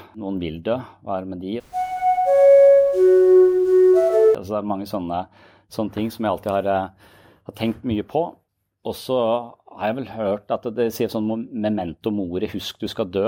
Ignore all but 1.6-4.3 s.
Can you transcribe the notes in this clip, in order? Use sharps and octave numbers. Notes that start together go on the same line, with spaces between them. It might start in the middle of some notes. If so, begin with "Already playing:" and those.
F#5
C#5
F#4
F#4
E5
A4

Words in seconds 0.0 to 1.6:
Noen vil dø. Hva er det med de?